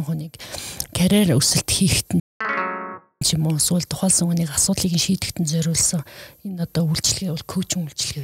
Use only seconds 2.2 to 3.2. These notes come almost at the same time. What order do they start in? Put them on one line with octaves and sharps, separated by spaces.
A3 G#3 C#4 F4 F#3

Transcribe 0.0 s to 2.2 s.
хүнийг карьер өсөлт хийхтэн